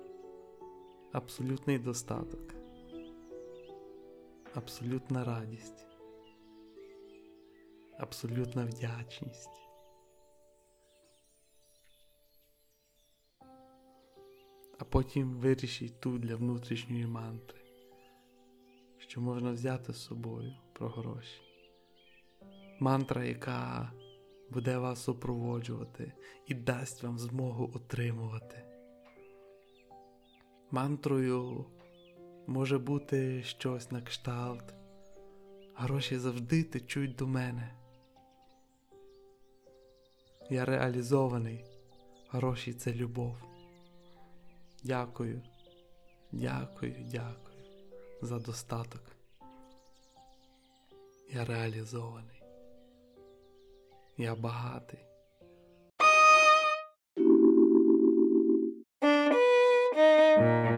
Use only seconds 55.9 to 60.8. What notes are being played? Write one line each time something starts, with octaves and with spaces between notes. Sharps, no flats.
D#5 D#6
A#3 C#4 D4 E4 F#4 G4
D4
B4
D#4
A#2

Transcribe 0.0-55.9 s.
Абсолютний достаток, абсолютна радість абсолютна вдячність. А потім вирішіть тут для внутрішньої мантри, що можна взяти з собою про гроші. Мантра, яка буде вас супроводжувати і дасть вам змогу отримувати. Мантрою може бути щось на кшталт. Гроші завжди течуть до мене. Я реалізований. Гроші це любов. Дякую, дякую, дякую за достаток. Я реалізований. Я багатий.